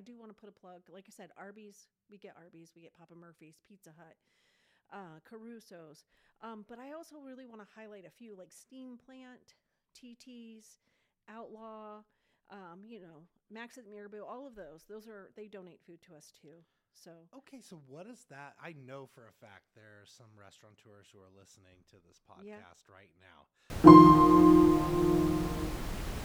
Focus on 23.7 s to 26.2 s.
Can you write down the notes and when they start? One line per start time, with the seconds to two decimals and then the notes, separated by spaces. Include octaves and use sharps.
23.84 D#3 F3 C6